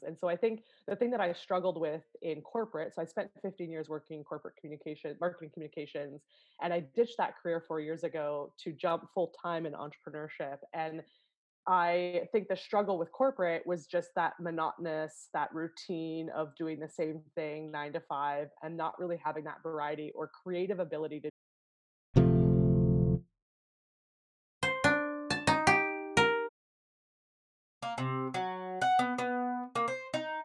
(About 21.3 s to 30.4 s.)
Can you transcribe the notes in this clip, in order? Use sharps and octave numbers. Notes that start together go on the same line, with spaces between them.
D1 C3 F3 A3
C5
D4
A5
D#4
G4
A#4
A#3
C3
F#3
F#5
B3
B3
A#3
C5
D#4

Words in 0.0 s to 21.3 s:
And so I think the thing that I struggled with in corporate, so I spent 15 years working in corporate communication, marketing communications, and I ditched that career four years ago to jump full time in entrepreneurship. And I think the struggle with corporate was just that monotonous, that routine of doing the same thing nine to five and not really having that variety or creative ability to